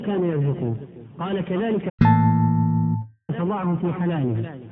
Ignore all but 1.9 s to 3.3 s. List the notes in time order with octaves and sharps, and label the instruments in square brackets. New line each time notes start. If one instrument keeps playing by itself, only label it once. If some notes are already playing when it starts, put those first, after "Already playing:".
[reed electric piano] A2 A5 [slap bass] E3 A#3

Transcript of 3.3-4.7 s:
فضعه في حلاله